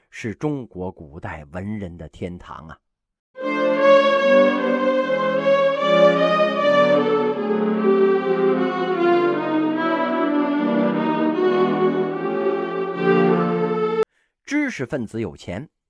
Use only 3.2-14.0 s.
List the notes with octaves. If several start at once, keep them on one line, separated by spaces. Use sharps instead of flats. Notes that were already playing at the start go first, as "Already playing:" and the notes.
F3 A3 D4 C5
C#5
G3 B3 D4 C#5
C5
E3 G#3 C#4
C#5
F3 G#3 C#4 D5
D#5
D3 F#3 B3 D4 D5
A4
D3 F#3 A3 C4 G#4
G4
F3 G#3 C4
F#4
D3 G3 B3 F4
D#4
F#3 B3 D4 E4
D4
E3 G3 A#3
D#4
E3 G#3 B3 D4 F#4
F#4
F3 A3 C#4 G4
D3 F3 A#3 G4
A4